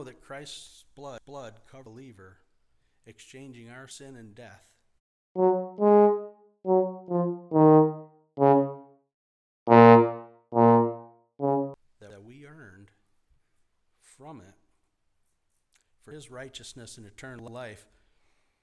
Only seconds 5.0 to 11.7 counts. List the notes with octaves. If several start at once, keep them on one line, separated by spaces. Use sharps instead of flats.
F#3
G#3
F#3
F3
D#3
C#3
A#2
A#2
C#3